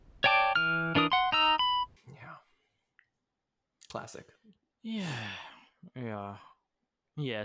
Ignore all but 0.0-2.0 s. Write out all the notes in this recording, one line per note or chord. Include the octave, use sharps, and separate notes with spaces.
C#5 D5 G5 A5 D6
E3 F6
E3 D4 A#4 D#6
F#5 C6
D#4 A#5 E6
B5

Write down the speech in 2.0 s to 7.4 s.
yeah, classic. Yeah, yeah, yeah.